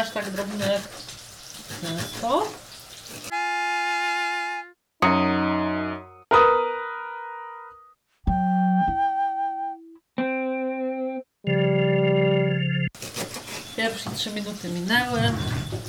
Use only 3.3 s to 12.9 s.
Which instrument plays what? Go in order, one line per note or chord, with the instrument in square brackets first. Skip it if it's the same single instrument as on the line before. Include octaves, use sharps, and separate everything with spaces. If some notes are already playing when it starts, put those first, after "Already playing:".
[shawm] F4 [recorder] G#5
[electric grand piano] F#2 C#7 [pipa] F#3 [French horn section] D#4 [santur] D#6 E6
[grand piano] A#4 B4 D#6
[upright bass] F#3 [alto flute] G5
[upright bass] E4
[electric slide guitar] C4
[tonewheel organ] C#3 F3 [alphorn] G3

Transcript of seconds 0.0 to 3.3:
aż tak drobno jak często.